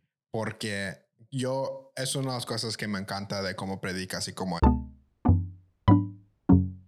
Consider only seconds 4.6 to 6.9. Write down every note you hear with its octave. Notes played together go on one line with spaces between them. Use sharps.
C#2 B2 G#3 B3 A5
F#2 E3 B3 D4
G#2 F#3 B3 D4 B5
F#2 C#3 F#3 C#4